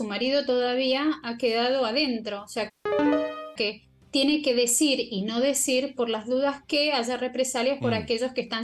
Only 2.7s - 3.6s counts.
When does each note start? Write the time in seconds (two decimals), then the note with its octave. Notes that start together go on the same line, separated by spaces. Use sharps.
2.85 G#4
2.92 D5
2.99 D4
3.06 B4
3.12 D#5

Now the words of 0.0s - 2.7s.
marido todavía ha quedado adentro, o sea